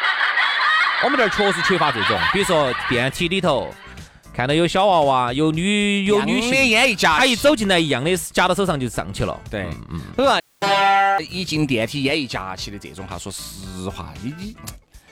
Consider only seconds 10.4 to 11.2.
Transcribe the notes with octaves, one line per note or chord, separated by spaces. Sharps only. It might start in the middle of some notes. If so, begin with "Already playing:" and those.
G3